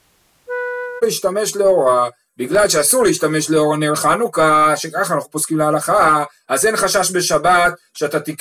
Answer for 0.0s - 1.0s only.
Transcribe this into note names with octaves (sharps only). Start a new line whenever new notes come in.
B4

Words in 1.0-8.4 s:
להשתמש לאורה. בגלל שאסור להשתמש לאור נר חנוכה, שככה אנחנו פוסקים להלכה, אז אין חשש בשבת שאתה